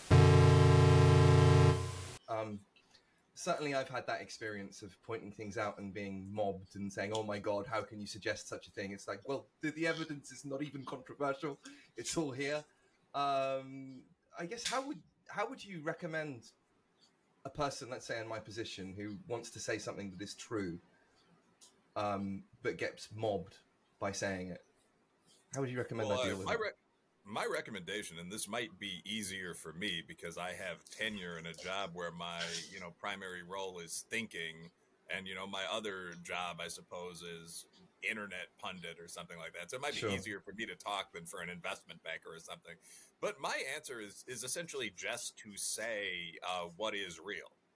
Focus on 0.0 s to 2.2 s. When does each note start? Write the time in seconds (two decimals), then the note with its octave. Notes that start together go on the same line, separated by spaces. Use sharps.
0.11 F#2 B2 D3